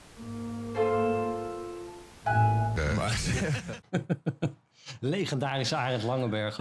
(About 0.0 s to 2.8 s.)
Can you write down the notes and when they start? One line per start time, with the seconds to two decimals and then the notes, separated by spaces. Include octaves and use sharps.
0.17 G#2 A#3
0.75 F4 A4 C5
2.26 A1 A#2 E5 G#5 F#6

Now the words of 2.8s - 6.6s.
eh, Maar- Legendarische Arend Langenberg.